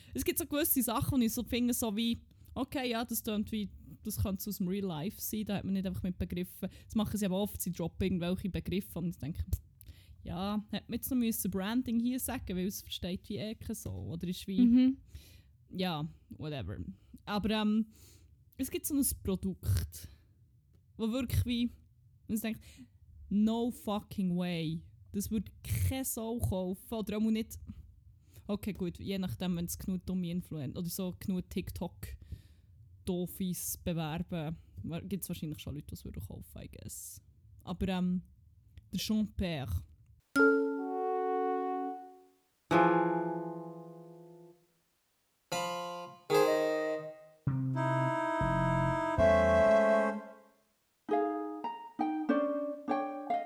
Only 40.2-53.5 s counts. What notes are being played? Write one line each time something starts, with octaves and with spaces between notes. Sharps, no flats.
C#4 A4 F6
F#4
E3 F3 G#4
F3 B5
D#3 G#4 C5
D#5
C3 C4
D#4 E4
F1
E2 G3 A3 B3 C#4 C5 E5
G#3
D#4 G#4 F5
A#5
D#4 G5
C#4 D4 C5 D5
D4 C#5 G5
D#5 F5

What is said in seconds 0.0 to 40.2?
Es gibt so gewisse Sachen, die ich so finde, so wie okay, ja, das klingt wie das könnte aus dem Real Life sein, da hat man nicht einfach mit Begriffen. Das machen sie aber oft, sie droppen irgendwelche Begriffe und ich denke, ja, hätte man jetzt noch müssen Branding hier sagen, weil es versteht wie Ecke so. Oder ist wie, Mhm. ja, whatever. Aber ähm, es gibt so ein Produkt, wo wirklich wie, man denkt, no fucking way. Das würde keine Sau kaufen. Oder auch nicht, okay gut, je nachdem, wenn es genug dumme Influencer oder so genug TikTok Doofis bewerben, gibt es wahrscheinlich schon Leute, die es würden kaufen, I guess. Aber ähm, der Champère,